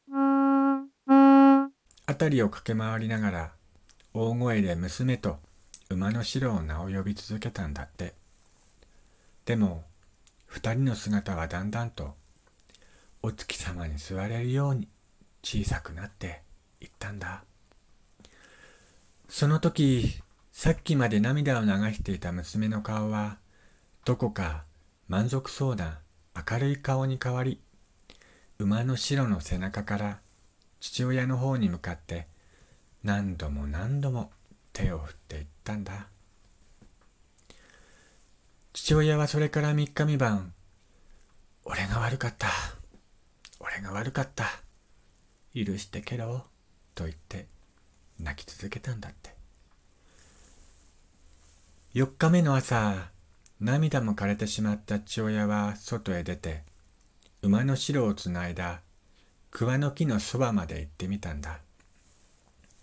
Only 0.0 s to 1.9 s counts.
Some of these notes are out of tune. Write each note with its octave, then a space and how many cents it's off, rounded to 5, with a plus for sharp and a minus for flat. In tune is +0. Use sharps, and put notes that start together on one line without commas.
C#4 -25
C#4 -25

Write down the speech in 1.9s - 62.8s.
辺りを駆け回りながら大声で娘と馬の城を名を呼び続けたんだって。でも二人の姿はだんだんとお月様に座れるように小さくなっていったんだ。その時、さっきまで涙を流していた娘の顔は、どこか満足そうな明るい顔に変わり、馬の白の背中から父親の方に向かって何度も何度も手を振っていったんだ。父親はそれから三日三晩、俺が悪かった。俺が悪かった。許してけろ。と言って泣き続けたんだって。4日目の朝、涙も枯れてしまった父親は外へ出て、馬の白をつないだ桑の木のそばまで行ってみたんだ。